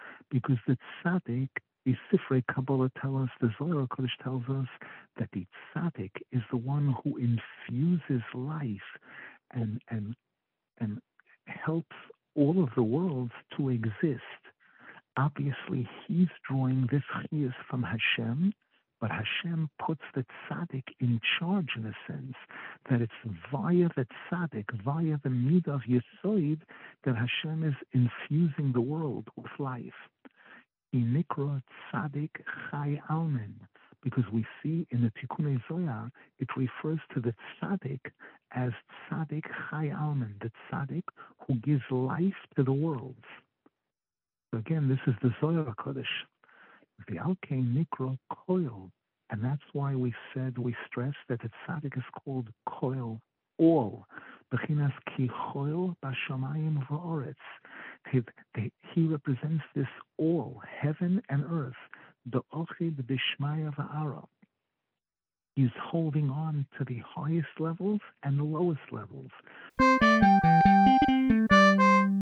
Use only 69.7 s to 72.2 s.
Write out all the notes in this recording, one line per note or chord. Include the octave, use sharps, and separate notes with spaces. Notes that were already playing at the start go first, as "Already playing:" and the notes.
C4 C5
A3 D5
G3 G5
E3 G5
G3
C4
D4
C4
A3
G3 D5
C5